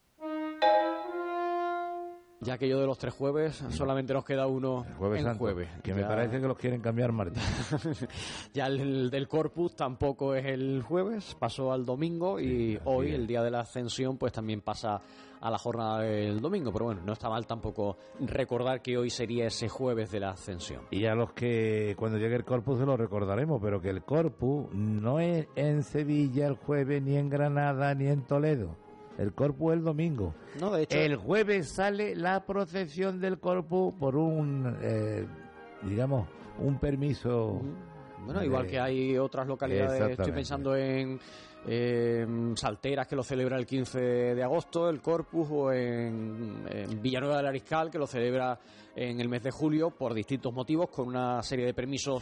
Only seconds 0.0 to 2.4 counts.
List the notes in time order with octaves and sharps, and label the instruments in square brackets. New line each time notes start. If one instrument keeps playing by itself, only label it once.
[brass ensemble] D#4
[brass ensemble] E4 [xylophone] C5 D#5 G#5
[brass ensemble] F4